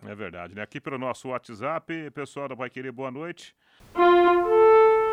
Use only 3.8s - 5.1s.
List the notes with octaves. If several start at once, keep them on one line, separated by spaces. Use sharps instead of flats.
F4
A4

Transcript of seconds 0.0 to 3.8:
É verdade, né? Aqui pelo nosso WhatsApp, pessoal da Vai Querer, boa noite.